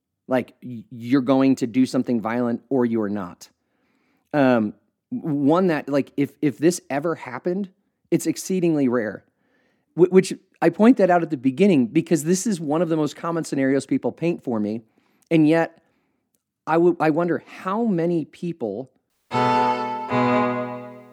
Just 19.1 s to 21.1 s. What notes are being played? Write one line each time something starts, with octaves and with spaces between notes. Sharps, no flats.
B2 G#3 B3 A4
B2 G#3 B3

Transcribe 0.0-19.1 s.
Like you're going to do something violent or you're not. Um, one that like if if this ever happened, it's exceedingly rare. Which I point that out at the beginning because this is one of the most common scenarios people paint for me, and yet I, w- I wonder how many people